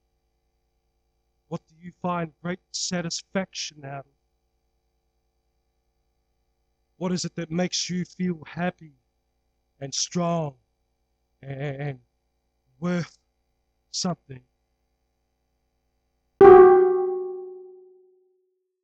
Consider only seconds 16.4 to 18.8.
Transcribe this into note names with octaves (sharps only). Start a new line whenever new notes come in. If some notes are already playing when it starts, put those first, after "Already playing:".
F#4 G4